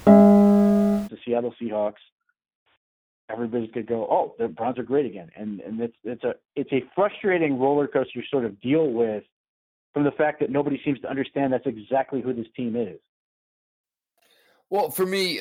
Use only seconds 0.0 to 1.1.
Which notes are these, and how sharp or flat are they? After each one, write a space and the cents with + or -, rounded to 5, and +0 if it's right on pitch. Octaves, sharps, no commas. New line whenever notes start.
G#3 -35 E5 +0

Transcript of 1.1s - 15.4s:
the Seattle Seahawks. Everybody's gonna go, oh, the Browns are great again, and and it's it's a it's a frustrating roller coaster sort of deal with from the fact that nobody seems to understand that's exactly who this team is. Well, for me,